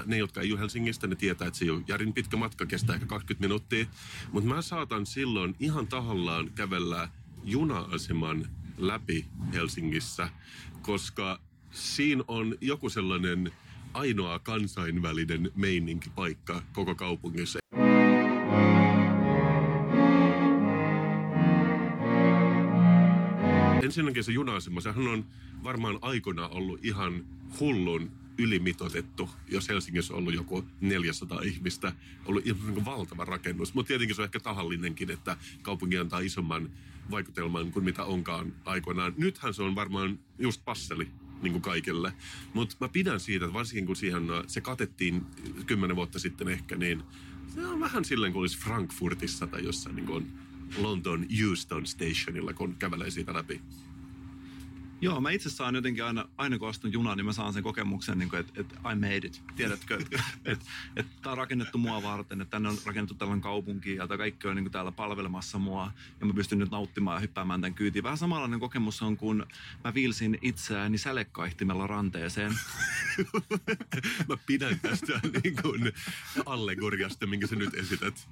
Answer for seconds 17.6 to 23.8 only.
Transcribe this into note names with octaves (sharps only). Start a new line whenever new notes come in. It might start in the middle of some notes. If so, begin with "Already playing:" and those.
B2 G#3 D#4
G#2 F3 G#3 C#4
D#2 C#3 G#3
F2 F3 A#3 C#4
G#2 D#3 G#3
F2 D#3 A#3
A#2 F3 A#3 C#4
A#2 F3 G#3
F#2 D#3 G#3 B3